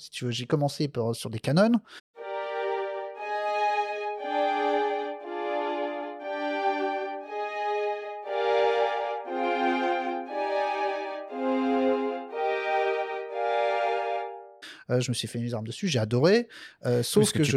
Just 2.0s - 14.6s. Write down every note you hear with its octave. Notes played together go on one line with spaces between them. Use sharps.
G4 A#4 D5
G#4 D#5 G#5
D4 G#4 D5 G5
D4 F4 G#4 D5
D4 G4 D5 G5
G#4 D#5 G#5
G4 A#4 D5 F5 G#5
C4 F4 G#4 C5 G5
D#4 G4 D5 G#5
C4 F4 G#4 C5 F5
G4 A#4 D#5 G5
G4 A#4 D5 F5 G#5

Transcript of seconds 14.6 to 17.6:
euh, je me suis fait mes armes dessus, j'ai adoré. sauf Parce que, que, tu je...